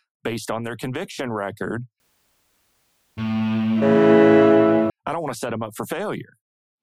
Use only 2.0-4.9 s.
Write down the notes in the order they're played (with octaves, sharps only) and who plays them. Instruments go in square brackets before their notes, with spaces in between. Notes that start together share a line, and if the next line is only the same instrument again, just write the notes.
[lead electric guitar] A2
[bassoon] C#3 [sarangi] E3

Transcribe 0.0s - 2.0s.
based on their conviction record.